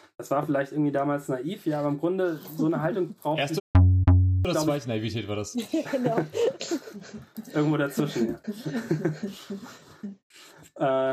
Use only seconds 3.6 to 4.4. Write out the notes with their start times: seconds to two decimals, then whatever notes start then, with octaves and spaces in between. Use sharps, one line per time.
3.75 F#2
4.07 F#2